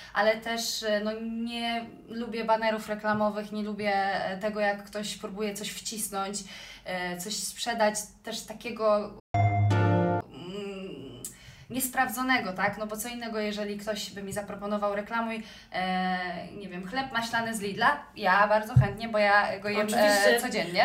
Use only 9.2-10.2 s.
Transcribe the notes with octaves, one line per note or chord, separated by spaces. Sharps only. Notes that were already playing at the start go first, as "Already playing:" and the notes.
G#2 F5
F3 D4 A4 A#4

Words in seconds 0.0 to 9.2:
ale też e, no, nie lubię banerów reklamowych, nie lubię e, tego, jak ktoś próbuje coś wcisnąć, coś sprzedać, też takiego.